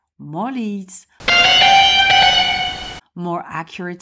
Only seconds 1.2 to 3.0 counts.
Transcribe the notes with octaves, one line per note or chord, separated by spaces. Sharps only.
F5
F#5
G5
F#5
F#5